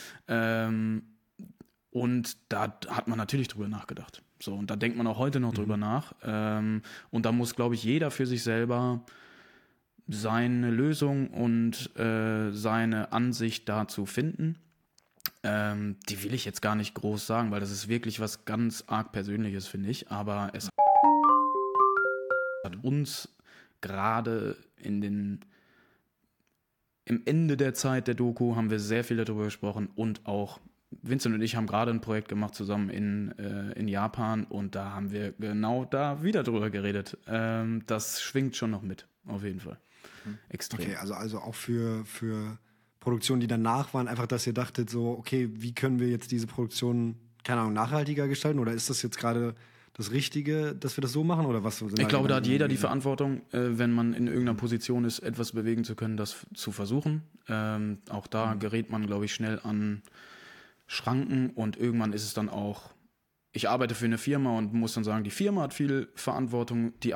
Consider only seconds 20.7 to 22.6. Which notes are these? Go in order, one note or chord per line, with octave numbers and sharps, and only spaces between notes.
D5 G#5
G5
G#5
D4 A#5
D6
C5 C6
G4
C6
G4 D6
F6
C5
C5 F6